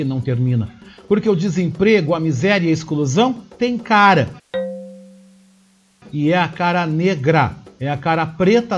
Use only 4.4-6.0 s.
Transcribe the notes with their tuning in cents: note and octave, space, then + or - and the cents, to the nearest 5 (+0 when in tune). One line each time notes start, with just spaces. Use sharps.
G3 -45 C5 +0